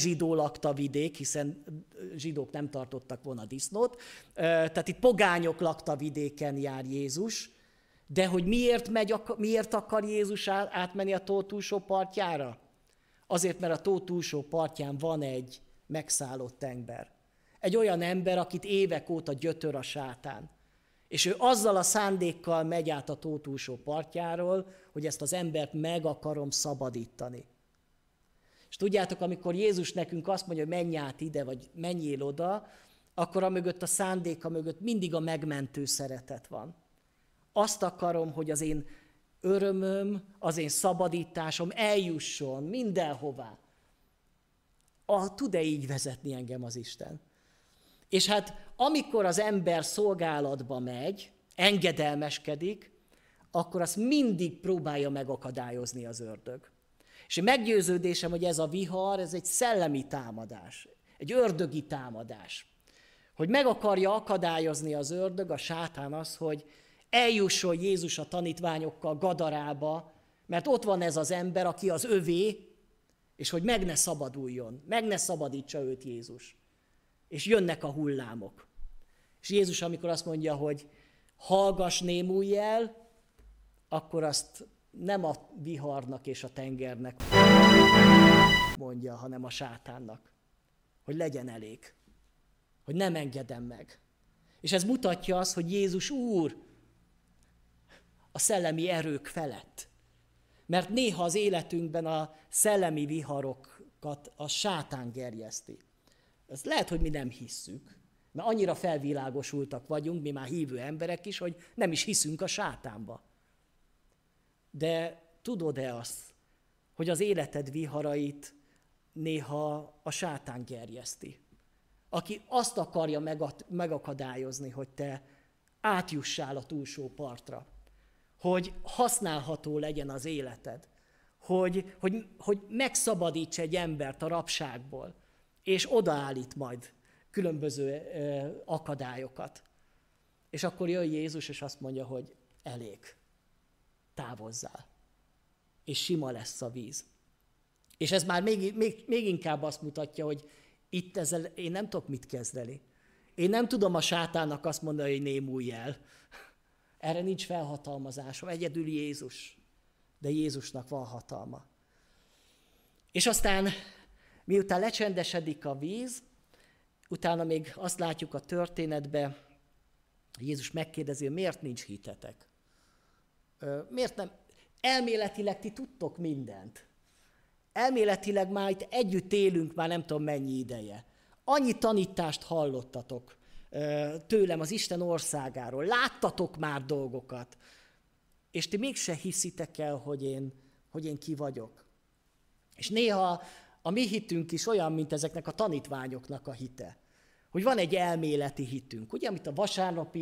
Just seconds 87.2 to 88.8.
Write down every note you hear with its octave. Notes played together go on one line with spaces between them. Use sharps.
A2 E3 G3 B5
B5
A2 E3 G3